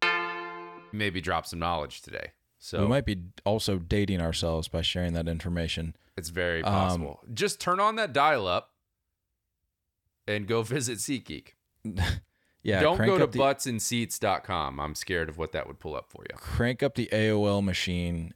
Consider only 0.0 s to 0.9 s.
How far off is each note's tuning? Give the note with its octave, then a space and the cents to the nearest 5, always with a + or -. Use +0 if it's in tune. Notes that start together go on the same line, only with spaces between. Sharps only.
F3 -25 F4 +0 A4 +0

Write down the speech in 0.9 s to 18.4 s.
maybe dropped some knowledge today. So we might be also dating ourselves by sharing that information. it's very Um, possible. Just turn on that dial up and go visit SeatGeek. yeah, Don't go to the, buttsandseats.com. I'm scared of what that would pull up for you. crank up the AOL machine